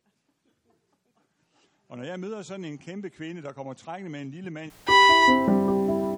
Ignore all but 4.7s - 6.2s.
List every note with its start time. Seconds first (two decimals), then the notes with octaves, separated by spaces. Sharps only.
4.88 G4 B5
5.09 E4
5.28 C4
5.48 G3
5.68 G4
5.88 E4